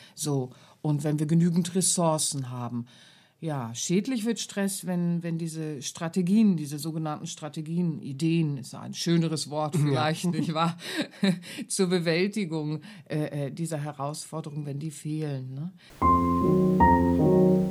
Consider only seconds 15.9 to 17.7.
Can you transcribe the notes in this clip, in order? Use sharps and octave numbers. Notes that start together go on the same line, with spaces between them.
F2 C6
D#3 F#3
F2 A#5
D#3 F#3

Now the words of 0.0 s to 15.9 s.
So, und wenn wir genügend Ressourcen haben, ja, schädlich wird Stress, wenn, wenn diese Strategien, diese sogenannten Strategien, Ideen, ist ein schöneres Wort vielleicht, ja. nicht wahr, zur Bewältigung äh, äh, dieser Herausforderung, wenn die fehlen. Ne?